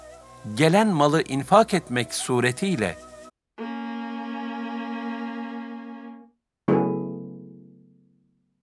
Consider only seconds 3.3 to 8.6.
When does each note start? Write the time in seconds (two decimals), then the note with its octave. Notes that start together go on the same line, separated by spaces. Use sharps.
3.58 A#3 C#4
6.68 C#3 F#3 A3 B3 E4 G#4